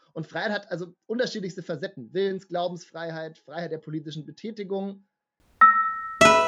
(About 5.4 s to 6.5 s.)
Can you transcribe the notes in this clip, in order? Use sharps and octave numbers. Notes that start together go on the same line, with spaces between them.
E6 A#6
B4 E5